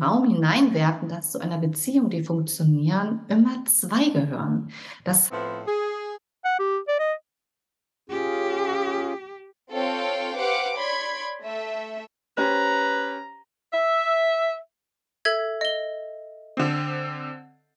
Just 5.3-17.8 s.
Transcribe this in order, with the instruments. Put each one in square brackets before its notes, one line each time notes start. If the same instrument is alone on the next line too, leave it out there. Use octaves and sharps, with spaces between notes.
[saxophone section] A2 F3 B3 C4 E4 B4
G#4
[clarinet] F#5
G4
D5
D#5
[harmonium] C#4 F4 G#4 [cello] G4
[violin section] C4 F4 A4 C#5 F5 G5
G4 B4 C5 F5 F#5 D6
C#5 D5 B5 C6 G#6
A3 E5
[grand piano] C#4 G4 C5 [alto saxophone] B4 [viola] A#5
[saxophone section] E5
[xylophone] A4 E5 G#6
D#5 G7
[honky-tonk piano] D3 C4